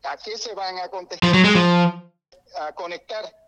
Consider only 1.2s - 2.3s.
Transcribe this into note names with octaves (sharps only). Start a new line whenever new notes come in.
F3
F#3
G#3
F3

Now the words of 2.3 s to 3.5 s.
a conectar?